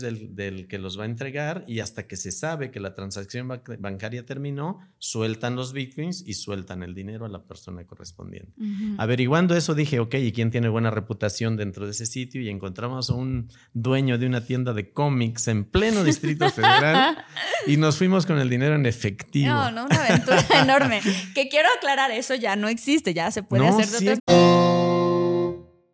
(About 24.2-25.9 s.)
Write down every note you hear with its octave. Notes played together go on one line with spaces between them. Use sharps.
B2 F3 F4